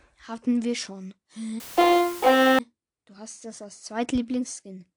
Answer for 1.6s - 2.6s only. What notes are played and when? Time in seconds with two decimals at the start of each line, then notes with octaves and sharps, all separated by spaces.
1.78 F4
2.23 C4